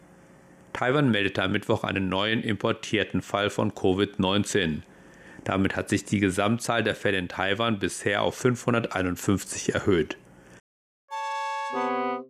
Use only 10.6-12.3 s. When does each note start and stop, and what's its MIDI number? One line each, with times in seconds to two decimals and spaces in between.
11.11 12.03 73
11.11 11.88 81
11.73 12.22 48
11.73 12.17 59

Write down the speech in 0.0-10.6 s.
Taiwan meldete am Mittwoch einen neuen importierten Fall von Covid-19. Damit hat sich die Gesamtzahl der Fälle in Taiwan bisher auf 551 erhöht.